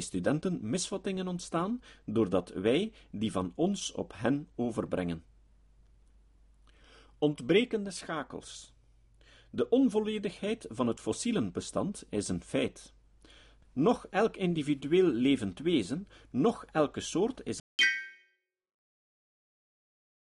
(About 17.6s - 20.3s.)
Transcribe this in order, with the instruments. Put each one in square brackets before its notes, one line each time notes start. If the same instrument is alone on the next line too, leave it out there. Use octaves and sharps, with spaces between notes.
[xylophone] G6 A#6 B6 C#7 D#7 G7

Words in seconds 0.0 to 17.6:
studenten misvattingen ontstaan, doordat wij die van ons op hen overbrengen. Ontbrekende schakels. De onvolledigheid van het fossielenbestand is een feit. Nog elk individueel levend wezen, nog elke soort is